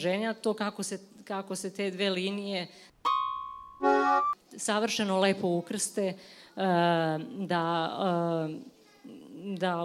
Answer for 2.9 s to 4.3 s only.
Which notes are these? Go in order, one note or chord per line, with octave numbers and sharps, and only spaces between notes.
C6 C#6 D#6
C#4 F#4 G#4
D6